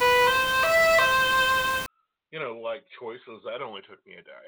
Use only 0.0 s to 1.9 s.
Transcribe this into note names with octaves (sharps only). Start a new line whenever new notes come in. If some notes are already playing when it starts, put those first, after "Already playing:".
Already playing: B4
C5
E5
C5